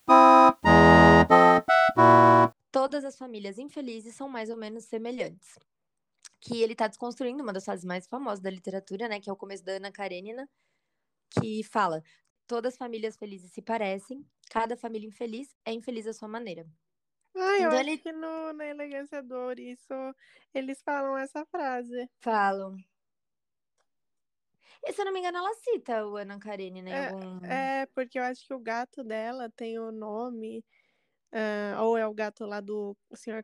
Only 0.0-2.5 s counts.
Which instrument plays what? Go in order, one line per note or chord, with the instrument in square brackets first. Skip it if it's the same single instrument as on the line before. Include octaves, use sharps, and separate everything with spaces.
[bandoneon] C4 E4 D#6
E2 G#3 A#5
F3 C4 A4 D#5
E5 F#5
A#2 E4 F#4